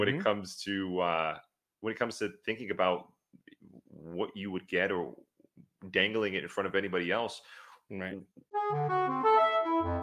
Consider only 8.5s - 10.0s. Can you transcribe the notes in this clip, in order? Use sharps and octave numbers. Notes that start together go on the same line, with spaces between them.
G#4
D3
F#4
C4
A4
E5
E4
F2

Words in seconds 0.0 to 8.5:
when it mm-hmm. comes to uh, when it comes to thinking about what you would get or dangling it in front of anybody else, right?